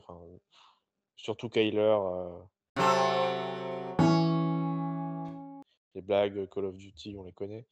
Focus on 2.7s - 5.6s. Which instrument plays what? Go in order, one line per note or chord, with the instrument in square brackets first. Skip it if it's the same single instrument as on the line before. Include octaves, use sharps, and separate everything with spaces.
[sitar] C3 F#3 A4
[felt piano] E3 [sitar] C#4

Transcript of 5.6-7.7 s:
les blagues Call of Duty, on les connaît.